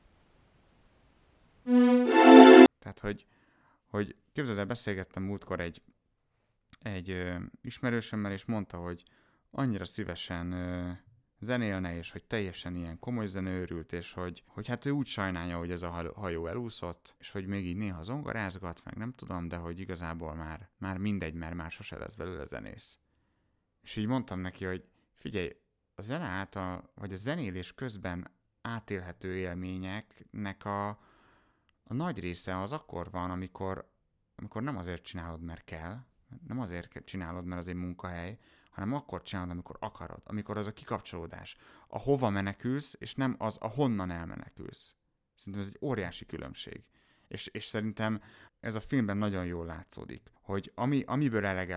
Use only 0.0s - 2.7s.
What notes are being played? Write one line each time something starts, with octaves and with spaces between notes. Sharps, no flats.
B3
C4 E4 F#4 A4 F5 A5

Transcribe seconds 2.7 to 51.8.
Tehát, hogy, hogy képzeld el, beszélgettem múltkor egy, egy ö, ismerősömmel, és mondta, hogy annyira szívesen ö, zenélne, és hogy teljesen ilyen komoly zenőrült, és hogy, hogy hát ő úgy sajnálja, hogy ez a hajó elúszott, és hogy még így néha zongorázgat, meg nem tudom, de hogy igazából már, már mindegy, mert már sose lesz belőle zenész. És így mondtam neki, hogy figyelj, a zene által, vagy a zenélés közben átélhető élményeknek a, a nagy része az akkor van, amikor, amikor nem azért csinálod, mert kell, nem azért csinálod, mert az egy munkahely, hanem akkor csinálod, amikor akarod, amikor az a kikapcsolódás. A hova menekülsz, és nem az, a honnan elmenekülsz. Szerintem ez egy óriási különbség. És, és szerintem ez a filmben nagyon jól látszódik, hogy ami, amiből elege